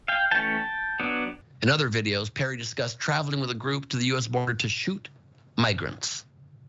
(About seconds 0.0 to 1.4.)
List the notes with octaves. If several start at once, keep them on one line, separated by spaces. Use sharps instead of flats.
F5 G5
E3 A3 C#4 G5 A5
F#3 B3 D4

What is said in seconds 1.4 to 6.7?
In other videos, Perry discussed traveling with a group to the US border to shoot migrants